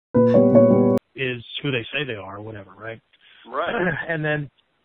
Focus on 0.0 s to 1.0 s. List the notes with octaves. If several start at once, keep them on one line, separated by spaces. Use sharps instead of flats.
A#2 B4
G3 B3 C#5
A#2 C#5
G3 B3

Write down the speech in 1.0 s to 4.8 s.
is who they say they are or whatever, right? Right. and then